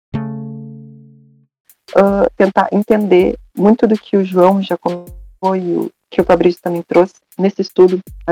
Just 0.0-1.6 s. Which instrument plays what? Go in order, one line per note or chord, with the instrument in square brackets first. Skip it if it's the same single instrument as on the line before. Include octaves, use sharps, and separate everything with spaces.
[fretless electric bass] C#3 A3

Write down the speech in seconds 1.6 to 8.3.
uh, tentar entender muito do que o João já colocou e o que o Fabrício também trouxe nesse estudo. A